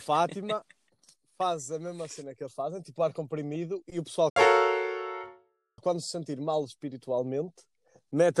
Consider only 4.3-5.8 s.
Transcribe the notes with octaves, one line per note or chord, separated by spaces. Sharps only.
F#4 A4 A#4 C#5 F5